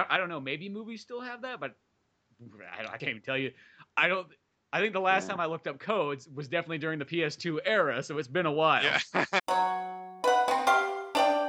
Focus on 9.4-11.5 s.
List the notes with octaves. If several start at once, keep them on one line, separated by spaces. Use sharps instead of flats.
F#3 C#5
B4 F#5
B3 C4
G4 F5 C6
D4 D5 G5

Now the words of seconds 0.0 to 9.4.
I, I don't know, maybe movies still have that, but I, I can't even tell you. I don't. I think the last Yeah. time I looked up codes was definitely during the PS2 era, so it's been a while. yeah.